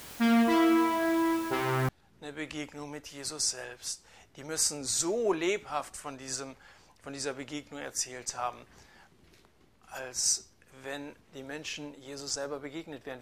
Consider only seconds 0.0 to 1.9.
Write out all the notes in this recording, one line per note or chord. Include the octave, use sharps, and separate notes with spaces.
A#3
E4
C3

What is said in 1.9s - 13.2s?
eine Begegnung mit Jesus selbst. Die müssen so lebhaft von, diesem, von dieser Begegnung erzählt haben, als wenn die Menschen Jesus selber begegnet wären.